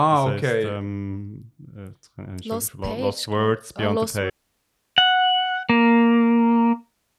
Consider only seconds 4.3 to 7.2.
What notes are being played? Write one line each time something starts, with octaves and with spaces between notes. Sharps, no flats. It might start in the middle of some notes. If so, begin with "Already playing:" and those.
F#5
A#3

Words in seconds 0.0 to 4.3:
Ah, Es okay. Heisst, ähm, äh, Lost Lo- Page. Lost Words Ah, Beyond Lost the Page.